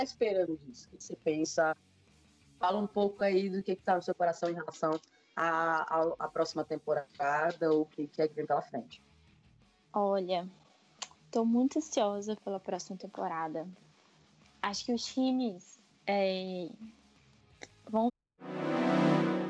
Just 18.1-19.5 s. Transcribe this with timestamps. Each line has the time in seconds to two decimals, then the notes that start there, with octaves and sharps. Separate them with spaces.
18.38 D#3 F#3 B3 C4 D4 E4